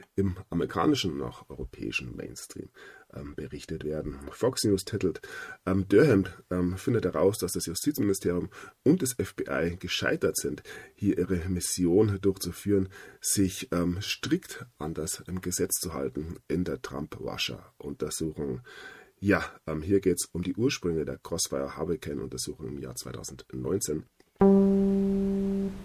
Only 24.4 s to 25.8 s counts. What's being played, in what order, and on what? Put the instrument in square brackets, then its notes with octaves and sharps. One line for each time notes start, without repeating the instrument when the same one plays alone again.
[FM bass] G3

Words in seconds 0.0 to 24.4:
im amerikanischen und auch europäischen Mainstream ähm, berichtet werden. Fox News titelt, ähm, Durham ähm, findet heraus, dass das Justizministerium und das FBI gescheitert sind, hier ihre Mission durchzuführen, sich ähm, strikt an das ähm, Gesetz zu halten in der Trump-Washer-Untersuchung. Ja, ähm, hier geht es um die Ursprünge der Crossfire Hurricane-Untersuchung im Jahr 2019